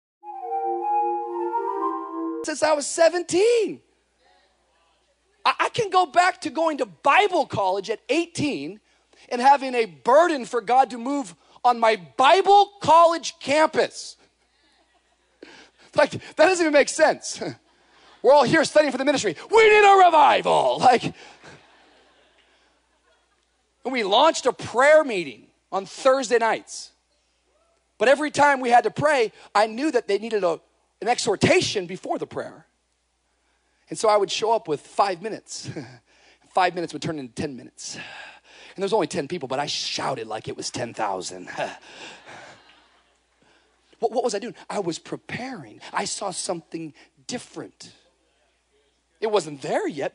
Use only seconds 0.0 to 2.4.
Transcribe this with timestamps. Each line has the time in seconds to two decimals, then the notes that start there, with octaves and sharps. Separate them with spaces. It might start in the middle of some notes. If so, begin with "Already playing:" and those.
0.23 F4 G#5
0.32 G5
0.40 A#4 F#5
0.49 G5
0.61 F4
0.80 A#4 G#5
0.99 F4
1.18 F4
1.28 A#5
1.37 A#4 A5
1.53 A#5
1.56 G4
1.67 B5
1.76 E4 C6
1.95 E4
2.14 A#4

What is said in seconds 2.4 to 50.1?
since I was 17. I, I can go back to going to Bible college at 18 and having a burden for God to move on my Bible college campus. Like, that doesn't even make sense. We're all here studying for the ministry. We need a revival. Like, and we launched a prayer meeting on Thursday nights. But every time we had to pray, I knew that they needed a, an exhortation before the prayer. And so I would show up with five minutes. five minutes would turn into 10 minutes. And there's only 10 people, but I shouted like it was 10,000. What, what was I doing? I was preparing. I saw something different. It wasn't there yet,